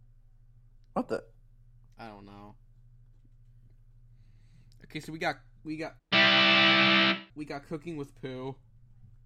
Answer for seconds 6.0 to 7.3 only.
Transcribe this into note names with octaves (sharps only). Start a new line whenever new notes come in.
G3 E4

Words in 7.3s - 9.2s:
we got Cooking with poo.